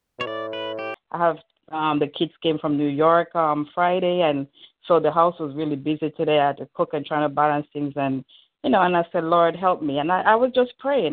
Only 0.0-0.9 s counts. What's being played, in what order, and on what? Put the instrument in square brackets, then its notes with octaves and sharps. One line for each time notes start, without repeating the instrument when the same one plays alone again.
[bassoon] B2 [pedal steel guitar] C#5
[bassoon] A2 [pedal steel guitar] D5
[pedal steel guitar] B4
G4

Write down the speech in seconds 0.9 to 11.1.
I have um the kids came from New York um Friday, and so the house was really busy today. I had to cook and trying to balance things and you know, and I said, Lord, help me. And I, I was just praying.